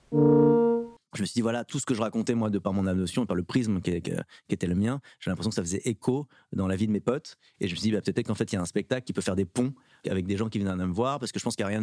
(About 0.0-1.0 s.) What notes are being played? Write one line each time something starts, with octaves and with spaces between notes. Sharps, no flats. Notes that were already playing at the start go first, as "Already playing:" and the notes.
D3 A#3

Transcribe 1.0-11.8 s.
je me suis dit, voilà, tout ce que je racontais, moi, de par mon adoption, par le prisme qui, était le mien, j'ai l'impression que ça faisait écho dans la vie de mes potes. Et je me suis dit, bah, peut-être qu'en fait, il y a un spectacle qui peut faire des ponts avec des gens qui viennent me voir, parce que je pense qu'il n'y a rien